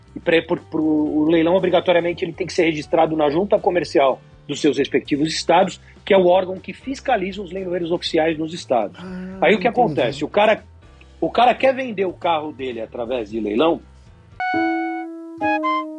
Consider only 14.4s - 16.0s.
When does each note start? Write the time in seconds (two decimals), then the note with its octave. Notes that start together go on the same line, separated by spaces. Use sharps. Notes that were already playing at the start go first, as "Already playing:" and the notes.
Already playing: F#5
14.54 E4
15.41 D#4 G#5
15.63 C6